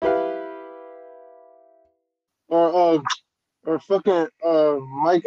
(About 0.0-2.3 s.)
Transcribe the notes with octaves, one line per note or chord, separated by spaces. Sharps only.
E4 G4 B4 F5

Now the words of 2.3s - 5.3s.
or uh, or fucking uh, Mike.